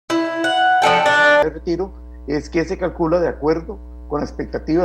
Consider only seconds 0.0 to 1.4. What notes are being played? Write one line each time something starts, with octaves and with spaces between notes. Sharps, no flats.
E4
F#5
F3 D4 A4 G5
D4